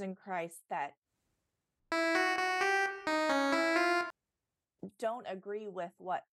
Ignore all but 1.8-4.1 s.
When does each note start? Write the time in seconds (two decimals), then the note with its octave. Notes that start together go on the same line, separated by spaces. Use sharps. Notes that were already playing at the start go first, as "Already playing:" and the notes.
1.92 E4
2.15 F#4
2.38 F#4
2.61 G4
3.07 D#4
3.29 C#4
3.52 E4
3.76 F4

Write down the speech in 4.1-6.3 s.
don't agree with what